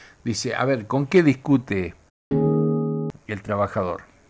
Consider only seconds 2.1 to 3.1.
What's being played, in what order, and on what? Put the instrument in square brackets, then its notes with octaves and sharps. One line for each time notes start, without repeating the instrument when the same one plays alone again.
[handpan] D#3 A#3 C#4 G#4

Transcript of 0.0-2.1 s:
Dice, a ver, ¿con qué discute